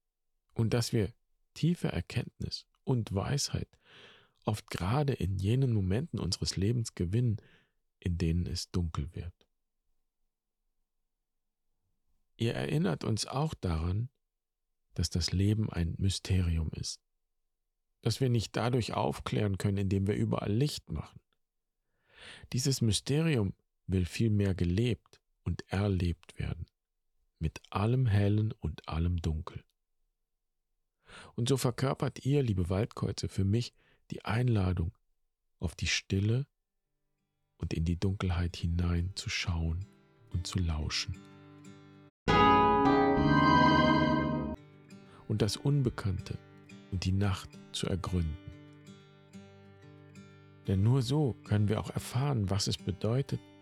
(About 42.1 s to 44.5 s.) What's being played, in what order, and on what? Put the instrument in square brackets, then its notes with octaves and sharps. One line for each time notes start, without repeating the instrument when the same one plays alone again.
[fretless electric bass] A1 F#2 [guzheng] C#4 G#4 B4
[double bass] E2 D#4 [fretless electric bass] C#3 [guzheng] G4
[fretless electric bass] D2 [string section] B5 C6 G6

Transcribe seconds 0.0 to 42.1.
und dass wir tiefe Erkenntnis und Weisheit oft gerade in jenen Momenten unseres Lebens gewinnen, in denen es dunkel wird. Ihr erinnert uns auch daran, dass das Leben ein Mysterium ist, dass wir nicht dadurch aufklären können, indem wir überall Licht machen. Dieses Mysterium will vielmehr gelebt und erlebt werden, mit allem Hellen und allem Dunkel. Und so verkörpert ihr, liebe Waldkreuze, für mich die Einladung, auf die Stille und in die Dunkelheit hinein zu schauen und zu lauschen.